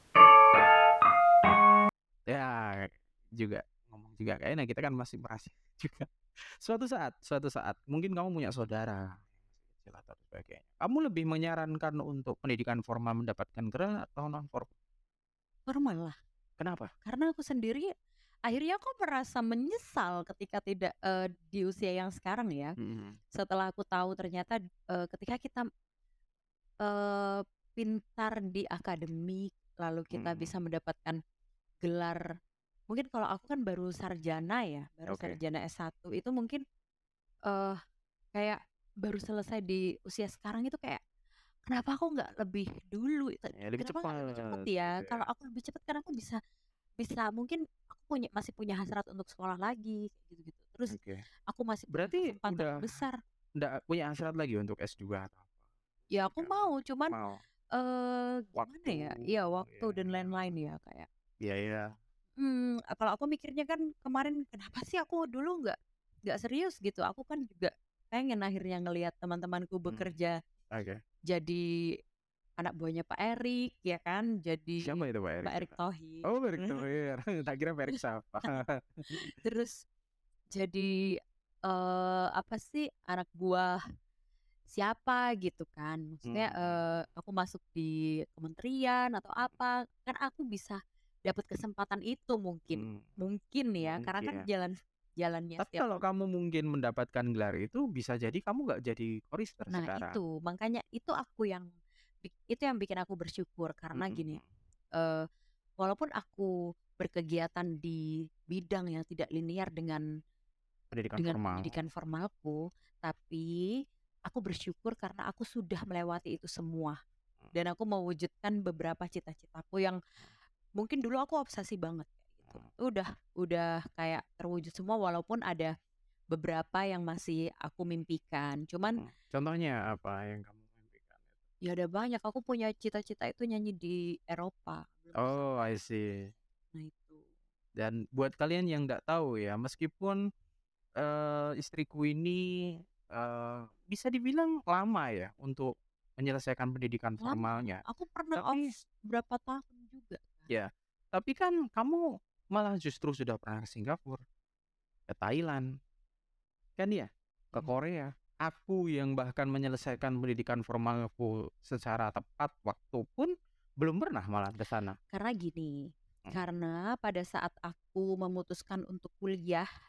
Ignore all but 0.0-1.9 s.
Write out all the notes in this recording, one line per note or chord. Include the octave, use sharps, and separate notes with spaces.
A4 C#5 D5
A4 D#5 F5 G#5 A5
F5 D#6
G#3 F#5 C#6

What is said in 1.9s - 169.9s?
ya juga ngomong juga kayaknya kita kan masih merasa juga suatu saat suatu saat mungkin kamu punya saudara kecil atau sebagainya kamu lebih menyarankan untuk pendidikan formal mendapatkan gelar atau non formal Normal lah, kenapa karena aku sendiri akhirnya aku merasa menyesal ketika tidak eh, di usia yang sekarang ya. Mm-mm. Setelah aku tahu ternyata eh, ketika kita eh, pintar di akademik, lalu kita Mm-mm. bisa mendapatkan gelar. Mungkin kalau aku kan baru sarjana ya, baru oke. sarjana S1 itu mungkin eh kayak baru selesai di usia sekarang itu kayak kenapa aku nggak lebih dulu? Ya lebih kenapa nggak lebih cepat ya? gitu ya. Kalau aku lebih cepet kan aku bisa bisa mungkin aku punya masih punya hasrat untuk sekolah lagi gitu gitu terus oke. aku masih berarti udah besar. nggak punya hasrat lagi untuk S2 atau apa? Ya aku Ya, mau cuman mau. eh gimana waktu ya? Iya waktu ya dan lain-lain ya kayak. Ya ya hmm kalau aku mikirnya kan kemarin kenapa sih aku dulu nggak nggak serius? Gitu. Aku kan juga pengen akhirnya ngelihat teman-temanku Hmm, bekerja oke. jadi anak buahnya Pak Erik ya kan? Jadi siapa itu Pak Erik Pak Erik Thohir. Oh Pak Erik Thohir. Tak kira Pak Erik siapa. Terus jadi eh apa sih anak buah siapa gitu kan? Maksudnya Hmm. eh aku masuk di kementerian atau apa? Kan aku bisa dapat kesempatan itu mungkin Hmm, mungkin ya karena kan mungkin. jalan jalannya Tapi kalau kamu mungkin mendapatkan gelar itu bisa jadi kamu nggak jadi korister nah sekarang. itu makanya itu aku yang itu yang bikin aku bersyukur karena gini Mm-mm. eh walaupun aku berkegiatan di bidang yang tidak linear dengan Pendidikan dengan formal. pendidikan formalku, tapi aku bersyukur karena aku sudah melewati itu semua Hmm. dan aku mewujudkan beberapa cita-citaku yang mungkin dulu aku obsesi banget kayak gitu. Hmm. Udah udah kayak terwujud semua walaupun ada beberapa yang masih aku mimpikan. Cuman Hmm. Contohnya apa yang kamu mimpikan? ya ada banyak. Aku punya cita-cita itu nyanyi di Eropa. Oh, I see. Nah itu. Dan buat kalian yang nggak tahu ya, meskipun eh, istriku ini eh, bisa dibilang lama ya untuk menyelesaikan pendidikan Lama. formalnya. Aku pernah off Tapi berapa tahun juga. Ya, tapi kan kamu malah justru sudah pernah ke Singapura, ke Thailand, kan ya, ke Iya. Korea. Aku yang bahkan menyelesaikan pendidikan formalku secara tepat waktu pun belum pernah malah ke sana. Karena gini, Hmm. karena pada saat aku memutuskan untuk kuliah